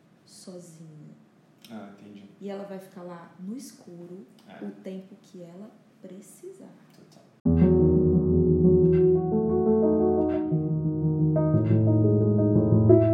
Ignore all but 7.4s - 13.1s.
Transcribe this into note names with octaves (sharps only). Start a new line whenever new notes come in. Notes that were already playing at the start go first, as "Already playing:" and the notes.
E2
F#3
D#3
F#3
F#3
E2
D#3
F#3
E3
F#4
F#4
A3
F#4
A3
D#4
F#4
D#4
D#4
D#3
D#3
D#3
D#3
D#3
D#4
A2
A2
D#4
G#3
G#3
D#4
A2
A2
E4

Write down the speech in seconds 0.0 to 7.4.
sozinha. Ah, entendi. E ela vai ficar lá no escuro é. o tempo que ela precisar. Total